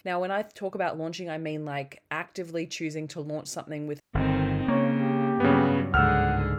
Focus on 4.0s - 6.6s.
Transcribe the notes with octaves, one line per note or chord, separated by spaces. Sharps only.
G1 D#3 C4 D#4
C#3 A#3 C#5
G4
G2 C#3 F#3 B3 C#4
C#2 G#2 D3 G#4 F#5 E6 F6